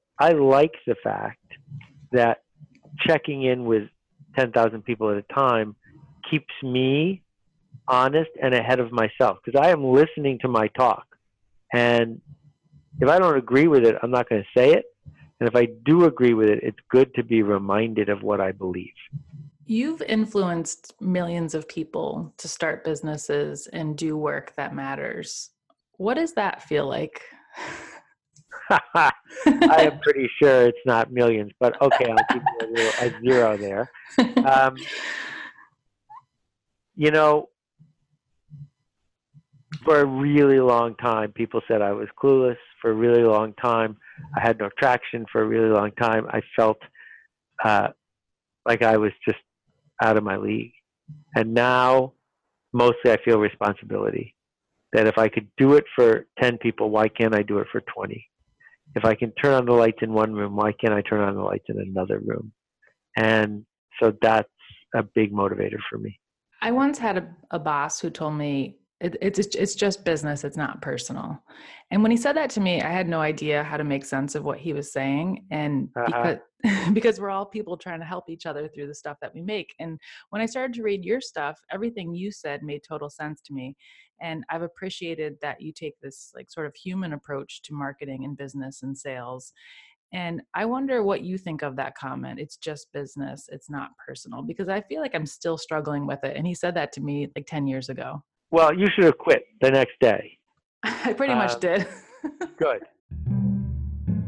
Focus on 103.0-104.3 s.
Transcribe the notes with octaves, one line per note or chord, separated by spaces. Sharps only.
D#1
B2 G3
D1
G#2 F3 G#3